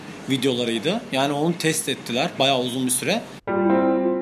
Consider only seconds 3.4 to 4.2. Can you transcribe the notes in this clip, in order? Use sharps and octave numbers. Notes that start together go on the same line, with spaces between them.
G3 F4
C4 E4
E4
F4